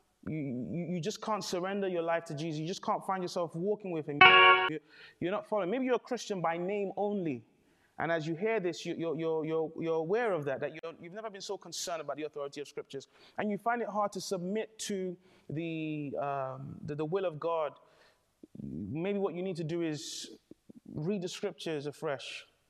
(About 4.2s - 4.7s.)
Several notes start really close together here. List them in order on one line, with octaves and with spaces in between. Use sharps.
F#4 A#4 C#5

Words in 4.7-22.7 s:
You, you're not following. Maybe you're a Christian by name only. And as you hear this, you, you're, you're, you're, you're aware of that, that you have never been so concerned about the authority of Scriptures. And you find it hard to submit to the, um, the, the will of God. Maybe what you need to do is read the Scriptures afresh.